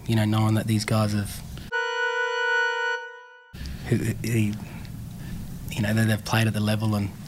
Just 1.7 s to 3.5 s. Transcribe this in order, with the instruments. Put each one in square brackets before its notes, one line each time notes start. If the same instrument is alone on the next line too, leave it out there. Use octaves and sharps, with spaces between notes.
[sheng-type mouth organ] A#4 B4 F#6